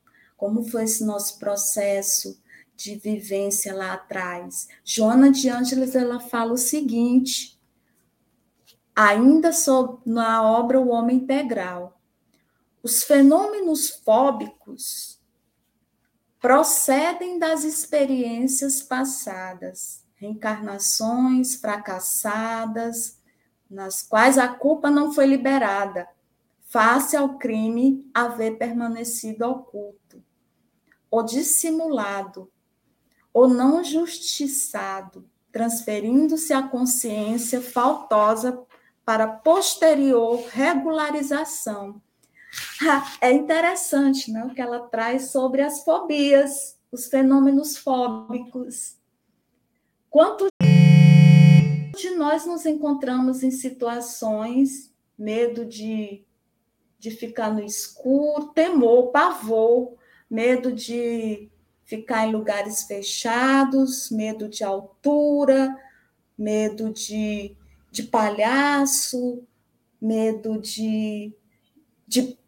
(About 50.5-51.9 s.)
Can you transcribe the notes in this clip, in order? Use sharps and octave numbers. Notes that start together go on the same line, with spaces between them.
D3 F3